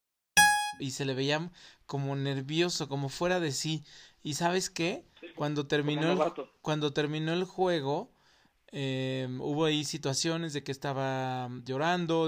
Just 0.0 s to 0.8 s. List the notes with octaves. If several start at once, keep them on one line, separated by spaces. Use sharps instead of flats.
G#5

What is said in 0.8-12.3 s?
y se le veía como nervioso, como fuera de sí. Y sabes qué? cuando terminó el, cuando terminó el juego, Eh, hubo ahí situaciones de que estaba llorando,